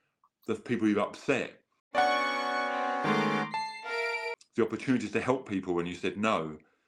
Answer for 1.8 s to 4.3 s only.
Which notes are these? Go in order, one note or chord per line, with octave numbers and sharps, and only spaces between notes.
B3 C#4 D4 F#4 D5 F#5 C#6
C4
D#3 G#3 A3 A#5 C6 D6
A5 C7
A#4 E5 F5 D7